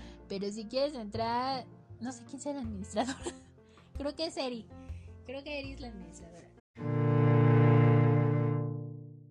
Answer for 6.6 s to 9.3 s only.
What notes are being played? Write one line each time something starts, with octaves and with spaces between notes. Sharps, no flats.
A#2 D3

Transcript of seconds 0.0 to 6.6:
Pero si quieres entrar, no sé quién sea la administradora. Creo que es Eri. Creo que Eri es la administradora.